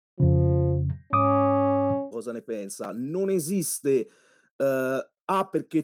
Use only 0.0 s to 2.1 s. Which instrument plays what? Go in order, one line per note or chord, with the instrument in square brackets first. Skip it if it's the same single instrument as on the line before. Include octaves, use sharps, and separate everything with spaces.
[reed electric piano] F2 C#3 [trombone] F3
[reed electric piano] G#2 D6 D#6 [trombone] C#4